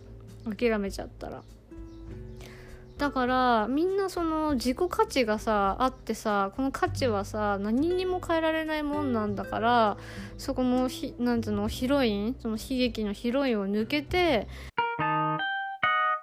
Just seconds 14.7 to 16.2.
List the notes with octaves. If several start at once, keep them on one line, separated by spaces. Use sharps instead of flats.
A#4
D#3 D#4 A5
G5
D#5 F#5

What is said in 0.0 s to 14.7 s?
諦めちゃったら。だからみんなその自己価値がさあってさこの価値はさ何にも変えられないもんなんだからそこのひなんていうのヒロインその悲劇のヒロインを抜けて